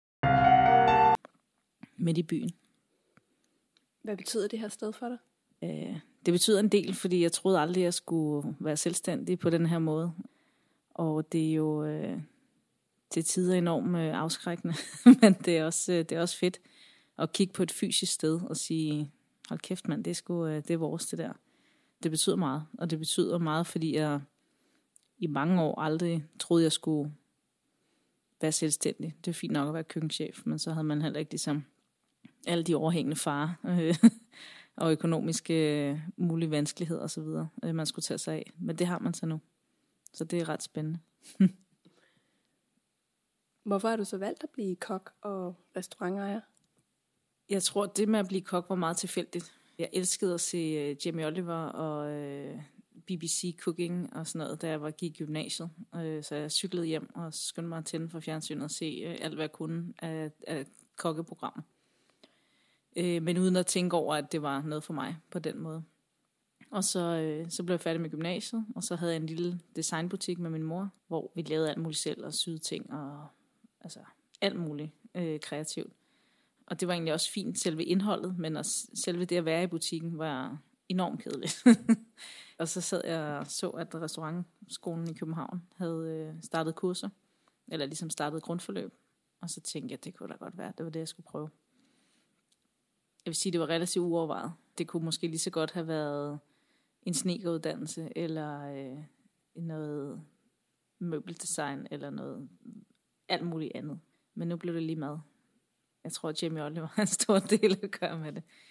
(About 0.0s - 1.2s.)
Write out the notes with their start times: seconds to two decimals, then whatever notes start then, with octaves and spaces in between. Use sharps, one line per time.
0.23 C2 F5
0.44 F#5
0.66 A#3 F#5
0.88 A5